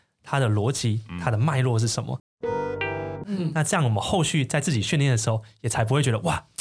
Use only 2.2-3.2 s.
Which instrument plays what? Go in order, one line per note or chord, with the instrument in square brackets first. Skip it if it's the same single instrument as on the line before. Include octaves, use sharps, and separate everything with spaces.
[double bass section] G1 [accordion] B3 B4 [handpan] A#4
[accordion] E3 [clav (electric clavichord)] G4